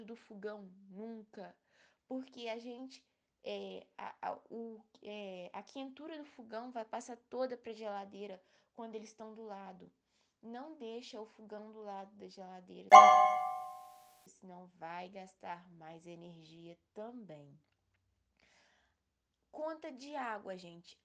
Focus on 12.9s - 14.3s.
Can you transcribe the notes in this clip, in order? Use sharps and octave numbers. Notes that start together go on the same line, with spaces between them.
D#5 F#5 G5 C6 D6